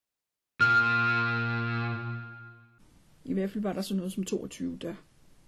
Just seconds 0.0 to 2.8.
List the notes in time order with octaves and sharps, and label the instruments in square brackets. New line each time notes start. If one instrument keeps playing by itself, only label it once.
[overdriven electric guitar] A#2 [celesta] F6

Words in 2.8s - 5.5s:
I hvert fald var der sådan noget som 22, der